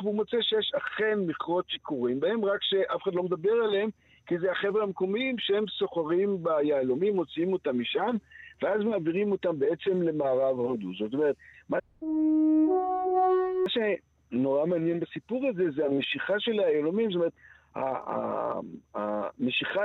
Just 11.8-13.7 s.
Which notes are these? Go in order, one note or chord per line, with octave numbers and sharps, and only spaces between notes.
D#4
F#4
F#4